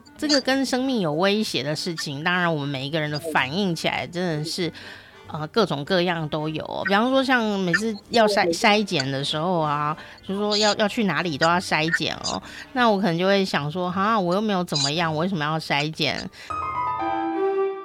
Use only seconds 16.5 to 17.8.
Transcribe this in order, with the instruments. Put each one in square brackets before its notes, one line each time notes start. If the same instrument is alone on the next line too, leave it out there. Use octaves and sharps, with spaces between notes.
[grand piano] D#6
C6
B5
A5
[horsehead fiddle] E4 [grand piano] G5
[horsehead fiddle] G4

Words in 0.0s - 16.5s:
这个跟生命有威胁的事情，当然我们每一个人的反应起来真的是呃各种各样都有。比方说，像每次要筛筛检的时候啊，就是说要要去哪里都要筛检哦。那我可能就会想说，哈，我又没有怎么样，我为什么要筛检？